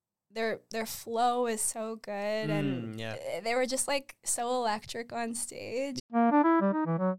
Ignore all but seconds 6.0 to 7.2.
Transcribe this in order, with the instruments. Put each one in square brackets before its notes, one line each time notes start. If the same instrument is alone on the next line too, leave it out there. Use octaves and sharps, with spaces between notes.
[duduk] A#3
D4
E4
G3
D#4
E3
F#3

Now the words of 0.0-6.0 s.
their their flow is so good and Mm, yeah. uh, they were just like so electric on stage